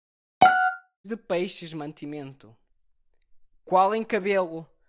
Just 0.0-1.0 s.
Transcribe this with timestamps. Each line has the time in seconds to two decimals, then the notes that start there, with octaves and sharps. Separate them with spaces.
0.42 F#5
0.45 F6
0.49 F#6